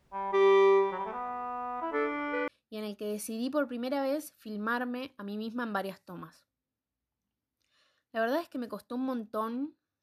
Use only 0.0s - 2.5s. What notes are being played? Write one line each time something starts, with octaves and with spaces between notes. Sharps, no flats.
G3
G3 G4
F#3
G3
A3
B3
E4
D4 A4
B4